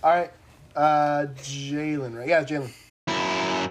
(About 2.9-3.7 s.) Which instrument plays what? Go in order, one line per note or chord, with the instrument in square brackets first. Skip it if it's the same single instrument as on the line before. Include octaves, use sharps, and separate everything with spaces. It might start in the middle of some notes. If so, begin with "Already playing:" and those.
[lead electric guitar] F#2 E4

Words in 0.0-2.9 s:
All right. Uh, Jalen, right? Yeah, Jalen.